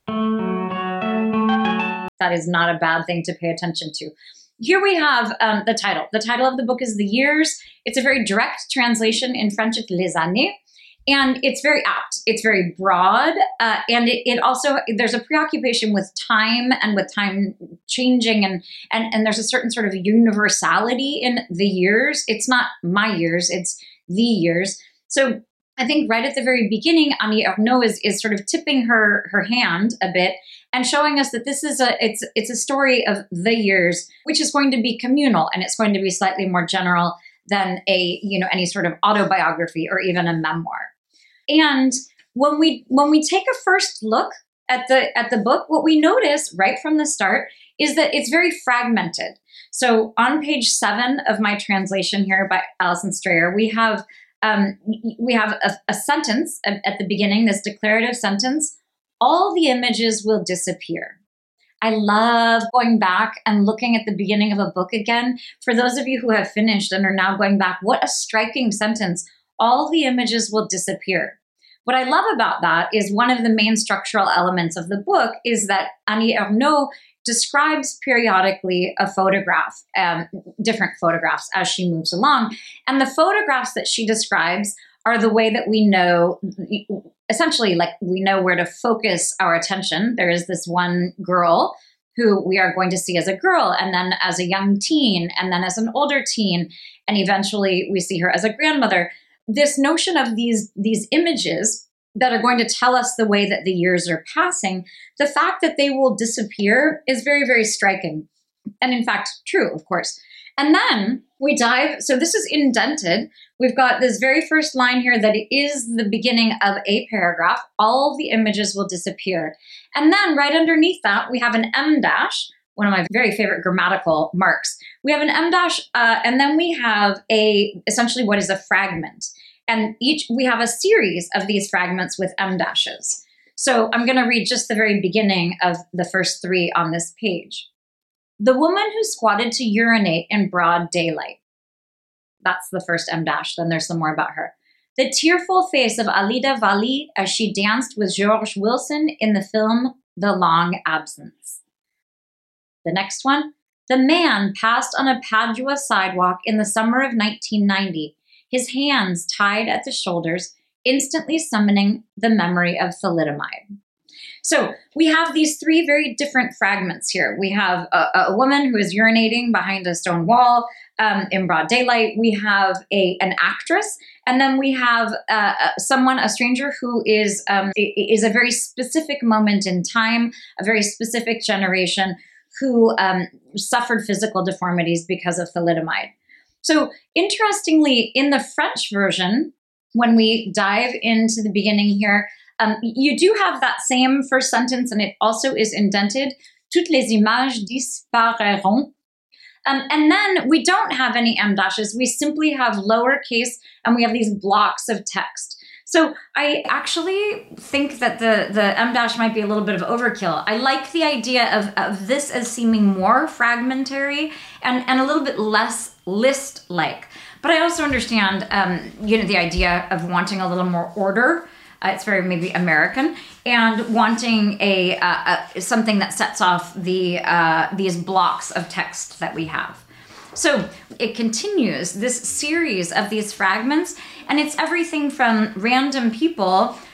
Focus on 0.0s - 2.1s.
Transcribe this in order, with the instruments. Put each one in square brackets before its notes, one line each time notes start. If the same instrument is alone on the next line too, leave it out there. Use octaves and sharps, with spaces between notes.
[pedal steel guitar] A3
F#3
F#3 C#5
A3 E5
A3
G5
F#3 G#5
A5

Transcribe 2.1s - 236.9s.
That is not a bad thing to pay attention to here we have um, the title. The title of the book is The Years. It's a very direct translation in French, it's Les Années. And it's very apt. It's very broad. Uh, and it, it, also, there's a preoccupation with time and with time changing. And, and, and there's a certain sort of universality in the years. It's not my years, it's the years. So I think right at the very beginning, Annie Ernaux is, is sort of tipping her, her hand a bit and showing us that this is a it's it's a story of the years, which is going to be communal and it's going to be slightly more general than a you know any sort of autobiography or even a memoir. And when we when we take a first look at the at the book, what we notice right from the start is that it's very fragmented. So on page seven of my translation here by Alison Strayer, we have um, we have a, a sentence at, the beginning, this declarative sentence all the images will disappear. I love going back and looking at the beginning of a book again. For those of you who have finished and are now going back, what a striking sentence. All the images will disappear. What I love about that is one of the main structural elements of the book is that Annie Ernaux describes periodically a photograph, um, different photographs as she moves along. And the photographs that she describes are the way that we know essentially like we know where to focus our attention. There is this one girl who we are going to see as a girl and then as a young teen and then as an older teen and eventually we see her as a grandmother. This notion of these these images that are going to tell us the way that the years are passing, the fact that they will disappear is very very striking. And in fact, true, of course. And then we dive, so this is indented. We've got this very first line here that is the beginning of a paragraph. All the images will disappear. And then right underneath that, we have an em dash, one of my very favorite grammatical marks. We have an em dash, uh, and then we have a essentially what is a fragment. And each we have a series of these fragments with em dashes. So I'm going to read just the very beginning of the first three on this page. The woman who squatted to urinate in broad daylight. That's the first em dash. Then there's some more about her. The tearful face of Alida Valli as she danced with George Wilson in the film The Long Absence. The next one. The man passed on a Padua sidewalk in the summer of 1990, his hands tied at the shoulders, instantly summoning the memory of thalidomide. So we have these three very different fragments here. We have a, a woman who is urinating behind a stone wall um, in broad daylight. We have a an actress, and then we have uh, uh someone, a stranger, who is um, is a very specific moment in time, a very specific generation who um, suffered physical deformities because of thalidomide. So interestingly, in the French version, when we dive into the beginning here, um, you do have that same first sentence, and it also is indented. Toutes les images disparaîtront. Um, and then we don't have any em dashes. We simply have lowercase, and we have these blocks of text. So I actually think that the the em dash might be a little bit of overkill. I like the idea of, of this as seeming more fragmentary and, and a little bit less list like. But I also understand, um, you know, the idea of wanting a little more order. Uh, it's very maybe American, and wanting a, uh, a something that sets off the uh, these blocks of text that we have. So it continues this series of these fragments, and it's everything from random people